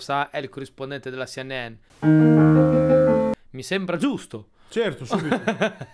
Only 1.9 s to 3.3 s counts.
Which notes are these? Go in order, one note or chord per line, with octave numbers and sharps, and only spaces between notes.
D#3
A#3
D#2
C4
C4
C4
A3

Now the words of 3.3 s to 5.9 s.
Mi sembra giusto. Certo, subito.